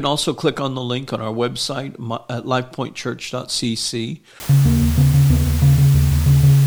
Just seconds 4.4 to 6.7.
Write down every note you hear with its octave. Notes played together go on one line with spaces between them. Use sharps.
C#3
D#2 A#3
D#2
C#3 B3
C#3
D#2 B3
D#2
C#3
C#3
D#2
D#2
C#3
C#3